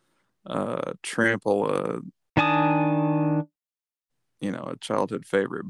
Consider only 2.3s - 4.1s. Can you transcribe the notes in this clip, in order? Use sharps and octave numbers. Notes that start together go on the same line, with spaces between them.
D#3 D4 G#5 A5 D#6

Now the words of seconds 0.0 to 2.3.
uh, trample a